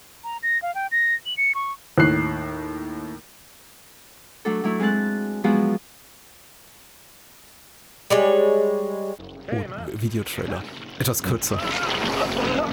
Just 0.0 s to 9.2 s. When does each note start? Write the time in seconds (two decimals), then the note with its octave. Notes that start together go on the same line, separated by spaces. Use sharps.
0.24 A#5
0.43 A#6
0.62 F5
0.75 G5
0.92 A#6
1.26 F#7
1.37 C#7
1.55 C#6
1.98 D#2 A2 F#6 C7
4.45 F#3 A3 D4 F#4 A4
4.64 F#3 A3 E4
4.80 G#3 C4 F#4 A5 F#6
5.44 F3 F#3 G#3 B3 F4 F#4
8.10 G3 G#3 C#5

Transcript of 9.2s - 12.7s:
Oh, Videotrailer. Etwas kürzer.